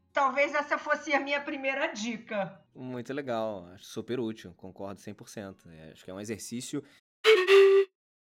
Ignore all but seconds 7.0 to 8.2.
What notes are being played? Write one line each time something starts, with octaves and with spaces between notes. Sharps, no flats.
A4
F#4
G4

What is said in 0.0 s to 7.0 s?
Talvez essa fosse a minha primeira dica. Muito legal, acho super útil, concordo 100%. É, acho que é um exercício.